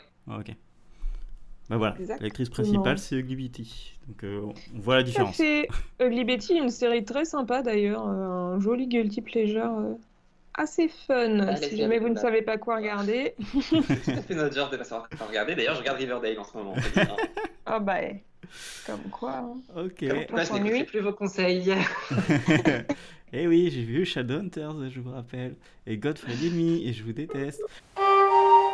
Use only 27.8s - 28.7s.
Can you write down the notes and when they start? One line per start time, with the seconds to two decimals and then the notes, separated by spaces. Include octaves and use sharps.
27.98 G4
28.32 A#5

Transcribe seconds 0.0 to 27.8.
Ah, ok. Bah voilà, l'actrice principale c'est Ugly Betty. Donc euh, on voit la différence. C'est Ugly Betty, une série très sympa d'ailleurs, euh, un joli guilty pleasure assez fun. si jamais vous ne savez pas quoi regarder. C'est notre genre de pas savoir quoi regarder. D'ailleurs, je regarde Riverdale en ce moment. Ah bah, comme quoi. Hein. Ok. Comme quoi, je n'écoute plus vos conseils. Eh oui, j'ai vu Shadowhunters, je vous rappelle, et Godfrey Enemy, et je vous déteste.